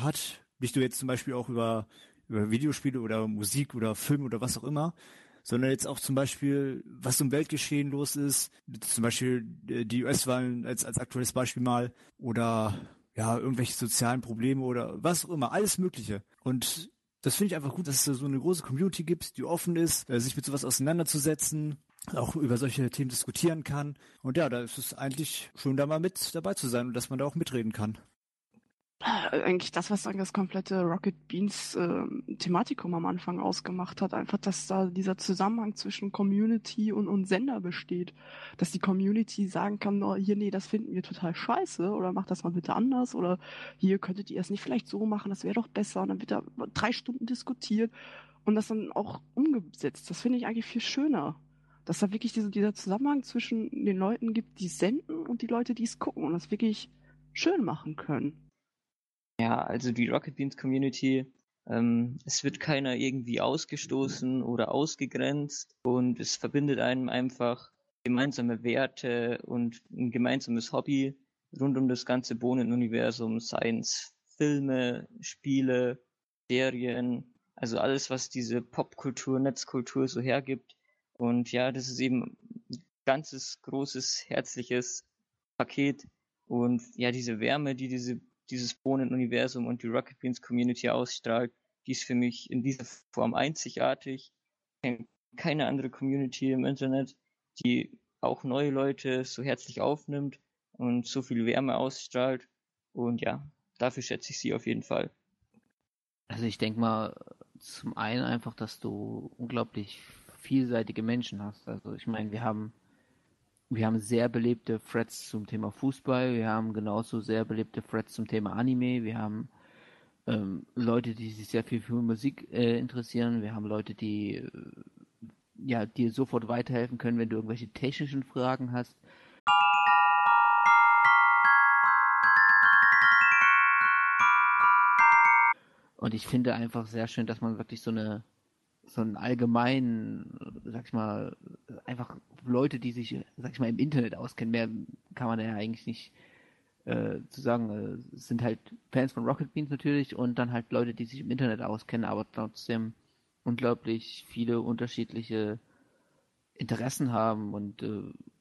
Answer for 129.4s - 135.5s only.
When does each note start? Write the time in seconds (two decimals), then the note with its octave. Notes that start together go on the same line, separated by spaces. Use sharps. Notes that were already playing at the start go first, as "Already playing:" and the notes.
129.47 G#5 B5 D6 F6 F7
129.61 E7
129.74 D#7
129.87 G#5 B5 D6 F6 A#6
130.26 A#5 D6 F6
130.66 A#5 D6 F6 C7
131.05 C#6 F6 B6
131.44 C#6 F6 G#6
131.84 C6 E6 G6
132.23 C6 E6 G6 G#6
132.37 A6
132.49 G#6
132.63 C#6 F6 G6
132.73 G#6
132.83 A#6
132.92 B6
133.02 C#6 F6 A#6
133.12 B6
133.21 E7
133.32 D7
133.41 C#6 F#6 C#7
133.81 C#6 F#6
134.19 B5 D6 F6 D7
134.60 B5 D6 F6
134.99 A#5 D6 G6 C7
135.12 C7
135.25 C#7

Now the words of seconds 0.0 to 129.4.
hat. Nicht nur jetzt zum Beispiel auch über, über Videospiele oder Musik oder Film oder was auch immer, sondern jetzt auch zum Beispiel, was im Weltgeschehen los ist, zum Beispiel äh, die US-Wahlen als, als aktuelles Beispiel mal oder ja, irgendwelche sozialen Probleme oder was auch immer, alles Mögliche. Und das finde ich einfach gut, dass es so eine große Community gibt, die offen ist, äh, sich mit sowas auseinanderzusetzen, auch über solche Themen diskutieren kann. Und ja, da ist es eigentlich schön, da mal mit dabei zu sein und dass man da auch mitreden kann. Äh, eigentlich das, was dann das komplette Rocket Beans ähm, Thematikum am Anfang ausgemacht hat, einfach, dass da dieser Zusammenhang zwischen Community und, und Sender besteht, dass die Community sagen kann, oh, hier, nee, das finden wir total scheiße oder macht das mal bitte anders oder hier könntet ihr es nicht vielleicht so machen, das wäre doch besser und dann wird da drei Stunden diskutiert und das dann auch umgesetzt. Das finde ich eigentlich viel schöner. Dass da wirklich diese, dieser Zusammenhang zwischen den Leuten gibt, die senden und die Leute, die es gucken und das wirklich schön machen können. Ja, also die Rocket Beans Community, ähm, es wird keiner irgendwie ausgestoßen oder ausgegrenzt und es verbindet einem einfach gemeinsame Werte und ein gemeinsames Hobby rund um das ganze Bohnenuniversum, seien es Filme, Spiele, Serien, also alles, was diese Popkultur, Netzkultur so hergibt. Und ja, das ist eben ein ganzes, großes, herzliches Paket. Und ja, diese Wärme, die diese dieses Bohnenuniversum und die Rocket Beans Community ausstrahlt, die ist für mich in dieser Form einzigartig. kenne keine andere Community im Internet, die auch neue Leute so herzlich aufnimmt und so viel Wärme ausstrahlt. Und ja, dafür schätze ich sie auf jeden Fall. Also ich denke mal, zum einen einfach, dass du unglaublich vielseitige Menschen hast. Also ich meine, wir haben wir haben sehr belebte Threads zum Thema Fußball, wir haben genauso sehr belebte Threads zum Thema Anime, wir haben ähm, Leute, die sich sehr viel für Musik äh, interessieren, wir haben Leute, die äh, ja dir sofort weiterhelfen können, wenn du irgendwelche technischen Fragen hast.